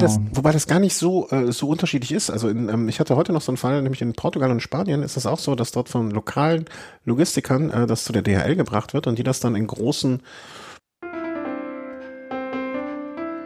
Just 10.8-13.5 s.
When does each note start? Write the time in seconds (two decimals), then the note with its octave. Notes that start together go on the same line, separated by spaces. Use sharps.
11.02 F4
11.13 E4
11.24 E4
11.35 D4
11.45 C4
12.31 C4
12.53 C4
12.74 D4
13.17 E4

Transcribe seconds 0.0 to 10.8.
das, wobei das gar nicht so, äh, so unterschiedlich ist. Also in, ähm, ich hatte heute noch so einen Fall, nämlich in Portugal und Spanien ist es auch so, dass dort von lokalen Logistikern äh, das zu der DHL gebracht wird und die das dann in großen